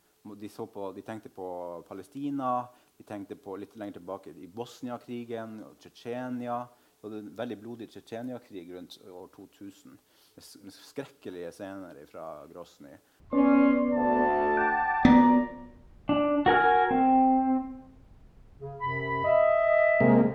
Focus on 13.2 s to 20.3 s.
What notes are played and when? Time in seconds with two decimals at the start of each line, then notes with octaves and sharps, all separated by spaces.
13.33 B3 C#4 D5 C6
13.94 D2 A5
14.57 F#5 G5 D6
15.05 F#2 F3 B3 D5 A#5
16.09 D4
16.46 F#4 A#4 G#5 F6
16.91 C4
18.60 C#3
18.81 F#2 C3 B5
19.24 D#5 E5
20.00 C3 G#3 A#3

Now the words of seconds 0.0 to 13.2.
De, på, de tenkte på Palestina, de tenkte på litt lenger tilbake i Bosnia-krigen og Tsjetsjenia. Det var en veldig blodig Tsjetsjenia-krig rundt år 2000 med skrekkelige scener fra Grosny.